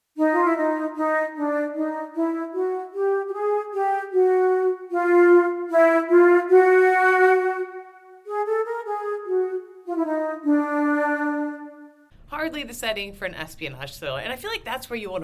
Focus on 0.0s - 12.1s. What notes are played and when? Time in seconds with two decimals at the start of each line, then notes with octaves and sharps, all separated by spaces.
0.18 D#4
0.32 F4
0.44 E4
0.57 D#4
0.96 D#4
1.36 D4
1.75 D#4
2.15 E4
2.54 F#4
2.94 G4
3.28 G4
3.33 G#4
3.73 G4
4.12 F#4
4.91 F4
5.70 E4
6.10 F4
6.49 F#4
8.27 G#4
8.47 A4
8.66 A#4
8.87 G#4
9.26 F#4
9.86 F4
9.96 E4
10.05 D#4
10.44 D4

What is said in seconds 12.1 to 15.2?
Hardly the setting for an espionage thriller, and I feel like that's where you want